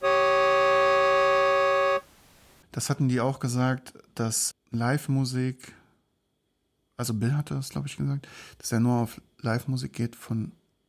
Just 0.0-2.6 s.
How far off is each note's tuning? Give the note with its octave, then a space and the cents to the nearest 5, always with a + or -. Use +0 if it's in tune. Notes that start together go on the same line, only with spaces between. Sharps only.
G4 -15 C#5 +0 D#6 +0